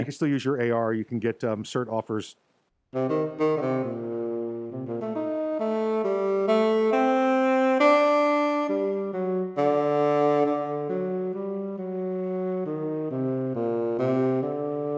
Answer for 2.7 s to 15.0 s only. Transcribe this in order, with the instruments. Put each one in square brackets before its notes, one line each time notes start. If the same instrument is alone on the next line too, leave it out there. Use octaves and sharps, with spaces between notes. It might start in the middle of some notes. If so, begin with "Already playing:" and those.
[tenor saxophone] C3
D#3
D#3
D3
C3
A#2
C3
A#2
A3
D#4
A3
G3
A3
C4
D4
G3
F#3
D3
D3
F#3
G3
F#3
D#3
C3
A#2
C3
D3